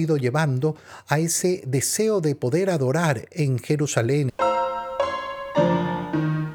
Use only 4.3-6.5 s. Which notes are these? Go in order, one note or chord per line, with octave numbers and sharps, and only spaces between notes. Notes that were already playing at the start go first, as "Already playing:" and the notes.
C5 F5 A#5 E6
C#5 C6
F#1 F3 D4 D5 A#5
D#3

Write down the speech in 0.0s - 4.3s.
ido llevando a ese deseo de poder adorar en Jerusalén,